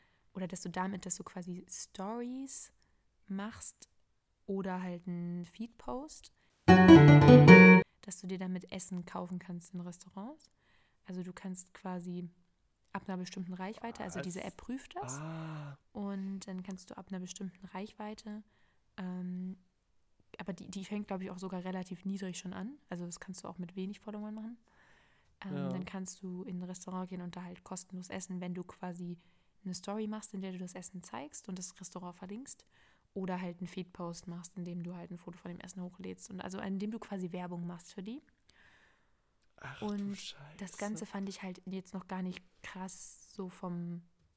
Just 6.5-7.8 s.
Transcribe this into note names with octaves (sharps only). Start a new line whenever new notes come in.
F#3 F#4
E4
D3
D4
D3
B3
F#3 A#4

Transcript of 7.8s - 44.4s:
dass du dir damit Essen kaufen kannst in Restaurants. Also du kannst quasi ab einer bestimmten Reichweite, also diese App prüft das ah. und dann kannst du ab einer bestimmten Reichweite, ähm, aber die, die fängt glaube ich auch sogar relativ niedrig schon an, also das kannst du auch mit wenig Followern machen ähm, ja. Dann kannst du in ein Restaurant gehen und da halt kostenlos essen, wenn du quasi eine Story machst, in der du das Essen zeigst und das Restaurant verlinkst. Oder halt einen Feed-Post machst, in dem du halt ein Foto von dem Essen hochlädst. Und also in dem du quasi Werbung machst für die. Ach, und das Ganze fand ich halt jetzt noch gar nicht krass so vom,